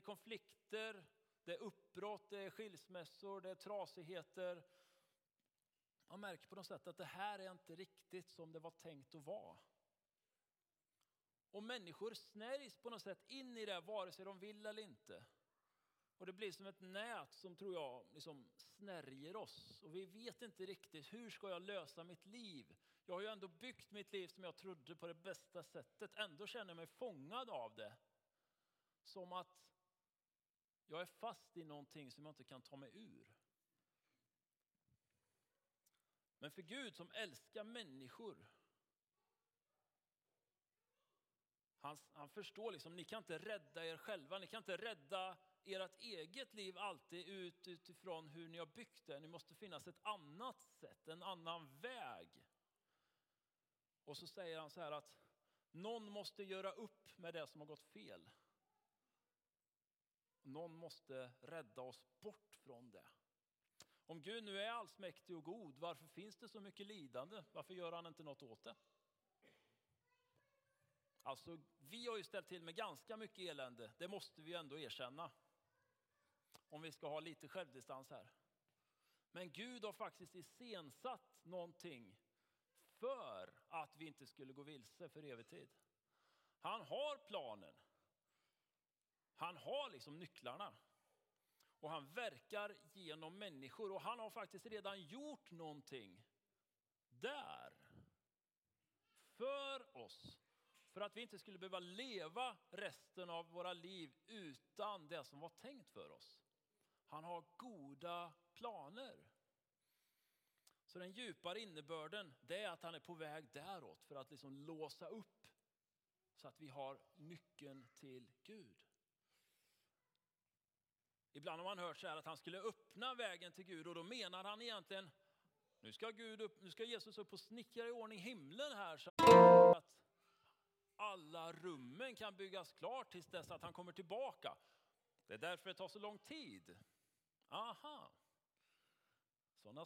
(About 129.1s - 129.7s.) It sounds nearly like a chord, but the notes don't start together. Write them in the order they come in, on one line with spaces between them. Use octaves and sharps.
E4 C4 A#3 F3